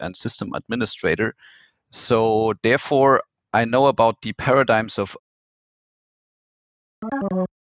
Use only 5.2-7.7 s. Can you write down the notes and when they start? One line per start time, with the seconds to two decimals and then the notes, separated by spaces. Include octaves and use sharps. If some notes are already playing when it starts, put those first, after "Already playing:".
7.02 A3
7.12 C#4
7.21 G3
7.31 F#3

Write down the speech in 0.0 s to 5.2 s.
and system administrator. So therefore, I know about the paradigms of